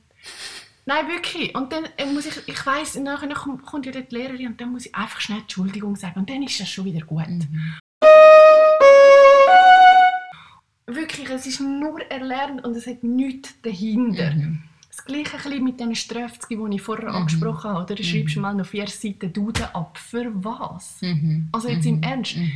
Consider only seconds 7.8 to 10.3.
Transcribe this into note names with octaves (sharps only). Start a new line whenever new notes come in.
D#5
C#5
F#5